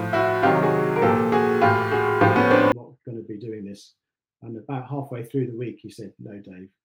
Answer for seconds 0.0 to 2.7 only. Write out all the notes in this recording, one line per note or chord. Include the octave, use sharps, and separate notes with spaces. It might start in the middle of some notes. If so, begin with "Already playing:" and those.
Already playing: A2 F3
E4 F#4
C3 D#3 F#3 F4 G4
F#4 G#4
A#4
A#2 F3 G4 A4
F#4 G#4
A2 E3 F4 G4
F#4 G#4
A2 F3 F4 G4
B3 C#4
C4 D4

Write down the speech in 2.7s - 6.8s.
not going to be doing this." And about halfway through the week, he said, "No, Dave.